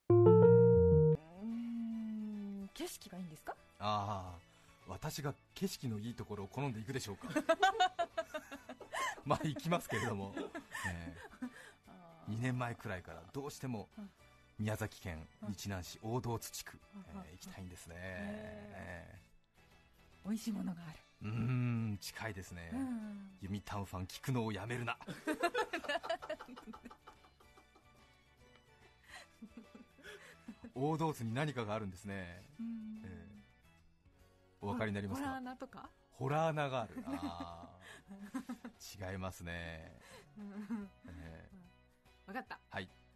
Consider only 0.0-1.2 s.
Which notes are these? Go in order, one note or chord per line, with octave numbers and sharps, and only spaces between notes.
A2 F4
F3 A4
A#2 A#4
F3
F2
D#3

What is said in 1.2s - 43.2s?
うーん景色がいいんですか？ああ私が景色のいいところを好んでいくでしょうかまあ行きますけれども、え あ2年前くらいからどうしてもうん 宮崎県うん日南市大道津地区、うんえー行きたいんですね、美味しいものがある。ーうーん近いですね、うん。ユミタンファン聞くのをやめるな。大道津に何かがあるんですね、うん。えーお分かりになりますか？ホラー穴がある。あー。違いますね、うんえ。分かった。ーはい。